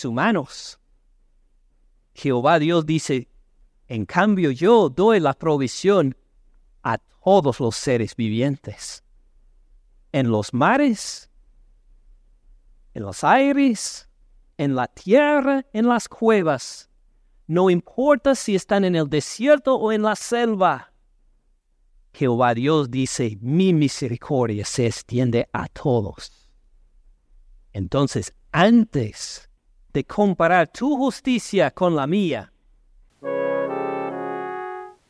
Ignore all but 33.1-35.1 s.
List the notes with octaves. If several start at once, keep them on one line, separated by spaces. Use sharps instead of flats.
C#3 F3 G#3 B4 C#5
G4 A4
F#4 G#4